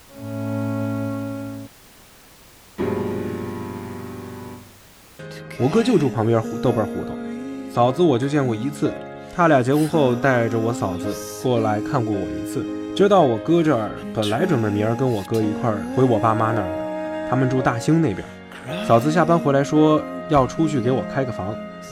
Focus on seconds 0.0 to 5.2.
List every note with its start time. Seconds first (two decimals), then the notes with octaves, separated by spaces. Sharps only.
0.13 A2 C#4
2.78 A#1 G2 B2 F3 G3 G#3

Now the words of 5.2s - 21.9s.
我哥就住旁边胡豆瓣胡同，嫂子我就见过一次，他俩结婚后带着我嫂子过来看过我一次。今儿到我哥这儿，本来准备明儿跟我哥一块儿回我爸妈那儿的，他们住大兴那边。嫂子下班回来说要出去给我开个房。”